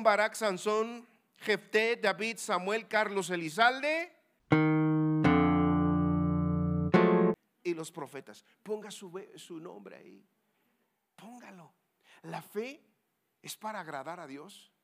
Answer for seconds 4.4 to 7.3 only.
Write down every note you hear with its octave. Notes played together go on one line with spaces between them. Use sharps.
D#3
F2 D3
F3 F#3 G#3 A3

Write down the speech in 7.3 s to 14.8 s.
y los profetas. Ponga su, su nombre ahí. Póngalo. La fe es para agradar a Dios,